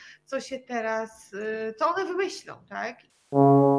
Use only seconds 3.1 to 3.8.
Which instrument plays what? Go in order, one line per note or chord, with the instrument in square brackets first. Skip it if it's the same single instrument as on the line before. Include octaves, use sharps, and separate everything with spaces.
[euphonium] C#3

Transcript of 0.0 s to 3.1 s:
co się teraz, e, co one wymyślą, tak?